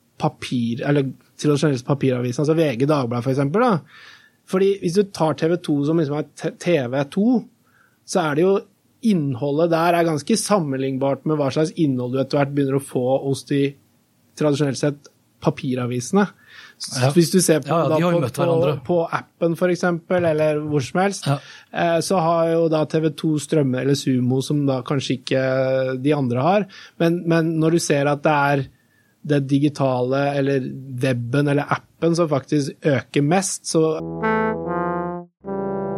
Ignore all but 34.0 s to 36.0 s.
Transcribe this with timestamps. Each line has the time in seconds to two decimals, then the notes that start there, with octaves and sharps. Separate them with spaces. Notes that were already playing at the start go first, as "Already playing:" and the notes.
Already playing: E2 E3
34.20 A3
34.62 F3
35.43 C#2 C#3 E3 G3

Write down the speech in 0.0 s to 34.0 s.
papir... Eller tradisjonelle papiravisene, altså VG Dagbladet f.eks., da fordi hvis du tar TV2 som liksom er TV2, så er det jo Innholdet der er ganske sammenlignbart med hva slags innhold du etter hvert begynner å få hos de tradisjonelt sett papiravisene. Ja. Hvis du ser på, ja, ja, på, på, på appen f.eks., eller hvor som helst, eh, så har jo da TV2 Strømme eller Sumo, som da kanskje ikke de andre har. Men, men når du ser at det er det digitale eller weben eller appen som faktisk øker mest, så